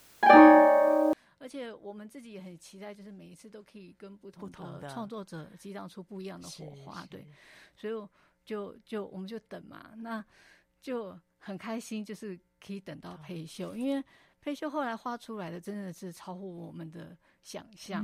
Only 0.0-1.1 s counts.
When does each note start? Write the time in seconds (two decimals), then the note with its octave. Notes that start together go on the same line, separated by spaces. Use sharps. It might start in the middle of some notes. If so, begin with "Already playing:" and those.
0.23 G#5
0.26 G5
0.29 D5
0.33 D#4
0.36 C#5